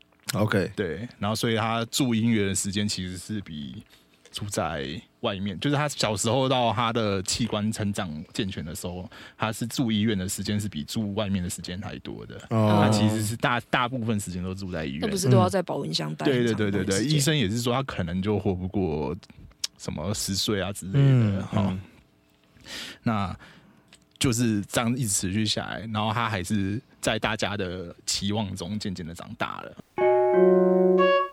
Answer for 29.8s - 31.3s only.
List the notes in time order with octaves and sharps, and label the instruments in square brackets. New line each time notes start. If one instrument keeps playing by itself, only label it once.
[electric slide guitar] F#4 D#5 [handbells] G#5
[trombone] F#3 [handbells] F4
[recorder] C#5